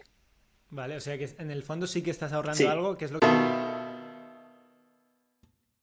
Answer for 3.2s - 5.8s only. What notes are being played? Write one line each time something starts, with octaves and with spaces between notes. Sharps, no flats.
B2 D#3 F4 A4 E5